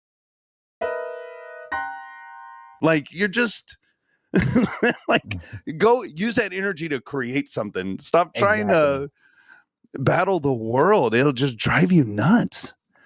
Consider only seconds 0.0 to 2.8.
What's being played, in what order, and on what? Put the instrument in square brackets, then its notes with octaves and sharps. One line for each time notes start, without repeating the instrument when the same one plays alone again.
[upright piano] A#4 B4 D#5 E5
G5 A#5 C6 F#6 A#6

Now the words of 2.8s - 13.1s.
Like you're just like go use that energy to create something. Stop trying to battle the world. It'll just drive you nuts.